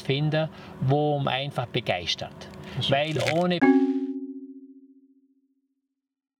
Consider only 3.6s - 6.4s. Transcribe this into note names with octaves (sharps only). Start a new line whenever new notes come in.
C4 C#4 F#4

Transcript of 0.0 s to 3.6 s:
finden, wo man einfach begeistert. Weil ohne